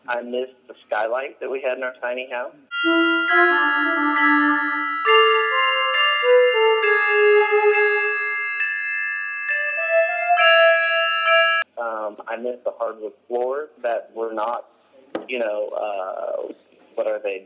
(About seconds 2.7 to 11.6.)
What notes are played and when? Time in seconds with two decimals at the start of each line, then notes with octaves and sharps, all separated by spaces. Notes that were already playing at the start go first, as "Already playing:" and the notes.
Already playing: F6 B6 F7
2.83 E4
3.28 F4 E6 G#6 B6
3.50 D4
3.72 D4
3.83 E4
3.94 D4
4.16 E6 G#6 B6
5.05 A4 D6 A6 C7 F7
5.49 C5
5.93 D5 D6 A6 C7 F7
6.23 B4
6.53 A4
6.82 G#4 G#6 C7 E7
7.72 G#6 C7 E7
8.60 A6 E7
9.49 D5 A6 E7
9.78 E5
10.08 F5
10.37 E5 E6 G#6 D7 F7
11.25 E5 E6 G#6 D7 F7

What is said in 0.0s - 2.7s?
I miss the skylight that we had in our tiny house.